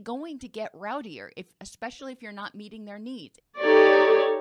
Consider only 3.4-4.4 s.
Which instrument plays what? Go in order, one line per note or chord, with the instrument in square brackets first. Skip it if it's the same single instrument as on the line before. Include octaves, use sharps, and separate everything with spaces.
[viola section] D#4 G4 A4 C#5 D5